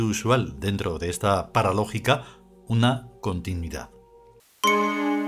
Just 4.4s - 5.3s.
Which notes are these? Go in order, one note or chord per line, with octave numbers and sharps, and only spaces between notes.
G#3 D4 G#4 C6 C#7